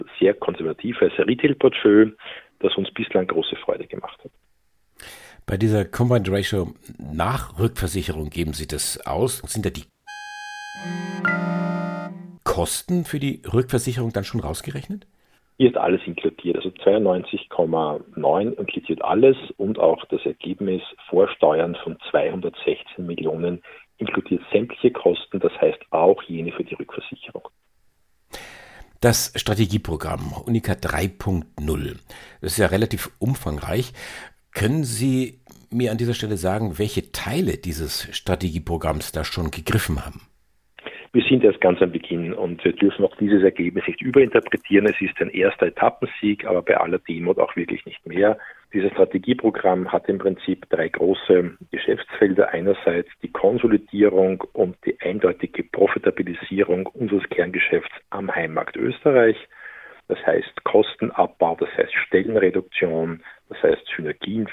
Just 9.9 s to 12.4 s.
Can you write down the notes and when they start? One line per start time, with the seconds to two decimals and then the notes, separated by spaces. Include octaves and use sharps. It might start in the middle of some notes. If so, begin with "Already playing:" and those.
10.08 G#5 G6
10.77 F3 G3
11.25 D4 D#5 F5 F6 B6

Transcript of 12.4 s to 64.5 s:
Kosten für die Rückversicherung dann schon rausgerechnet? Hier ist alles inkludiert. Also 92,9 inkludiert alles und auch das Ergebnis vor Steuern von 216 Millionen inkludiert sämtliche Kosten, das heißt auch jene für die Rückversicherung. Das Strategieprogramm Unica 3.0, das ist ja relativ umfangreich. Können Sie mir an dieser Stelle sagen, welche Teile dieses Strategieprogramms da schon gegriffen haben? Wir sind erst ganz am Beginn und wir dürfen auch dieses Ergebnis nicht überinterpretieren. Es ist ein erster Etappensieg, aber bei aller Demut auch wirklich nicht mehr. Dieses Strategieprogramm hat im Prinzip drei große Geschäftsfelder. Einerseits die Konsolidierung und die eindeutige Profitabilisierung unseres Kerngeschäfts am Heimmarkt Österreich. Das heißt Kostenabbau, das heißt Stellenreduktion, das heißt Synergien